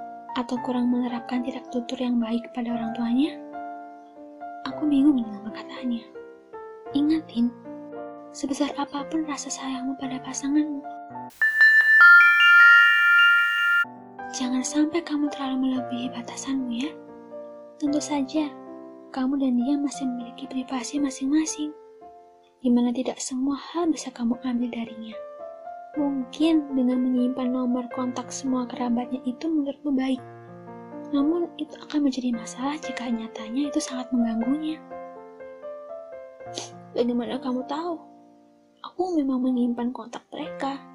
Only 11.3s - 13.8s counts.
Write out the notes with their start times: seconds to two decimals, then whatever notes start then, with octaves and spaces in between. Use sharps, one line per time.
11.42 A6
11.61 A6
11.81 A6
12.01 F6
12.20 D7
12.40 F7
12.60 A#6
12.80 A#6
12.99 A#6
13.19 F7
13.38 D7
13.58 F7